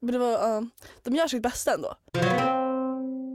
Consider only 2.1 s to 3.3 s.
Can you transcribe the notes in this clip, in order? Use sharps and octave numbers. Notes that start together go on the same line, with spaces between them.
F3
F#3
B3
C4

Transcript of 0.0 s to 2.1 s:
Men det var, uh, de gör sitt bästa ändå.